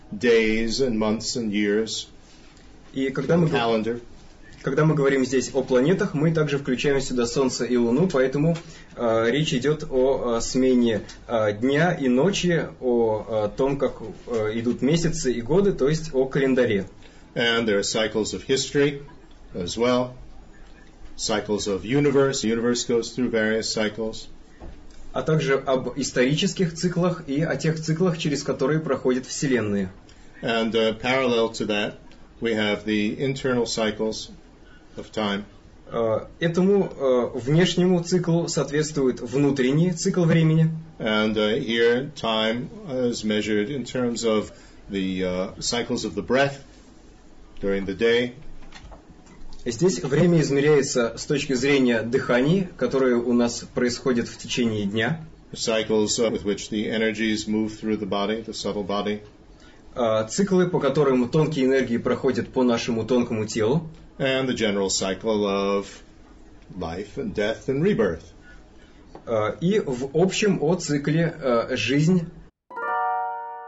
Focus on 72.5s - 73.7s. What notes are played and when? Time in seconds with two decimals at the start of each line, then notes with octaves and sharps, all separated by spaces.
72.70 B5
72.76 A#4
72.82 D5
72.88 F#5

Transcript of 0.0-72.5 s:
days and months and years, И когда мы, calendar. Когда мы говорим здесь о планетах, мы также включаем сюда Солнце и Луну, поэтому а, речь идет о а, смене а, дня и ночи, о а, том, как а, идут месяцы и годы, то есть о календаре. And there are cycles of history as well. Cycles of universe. Universe goes through various cycles. а также об исторических циклах и о тех циклах, через которые проходят вселенные. And uh, parallel to that, we have the internal cycles of time. Э, Этому э, внешнему циклу соответствует внутренний цикл времени, And uh, here, time is measured in terms of the uh, cycles of the breath during the day, Здесь время измеряется с точки зрения дыхания, которое у нас происходит в течение дня, cycles uh, with which the energies move through the body, the subtle body, а, циклы, по которым тонкие энергии проходят по нашему тонкому телу, and the general cycle of life and death and rebirth. а, и в общем о цикле а, жизнь,